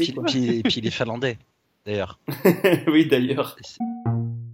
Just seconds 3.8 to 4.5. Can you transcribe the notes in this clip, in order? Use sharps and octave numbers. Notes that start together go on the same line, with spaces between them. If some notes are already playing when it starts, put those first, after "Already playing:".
Already playing: A#3 F#5
A#2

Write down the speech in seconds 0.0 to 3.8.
puis, quoi. puis- et puis les Finlandais, d'ailleurs. oui, d'ailleurs.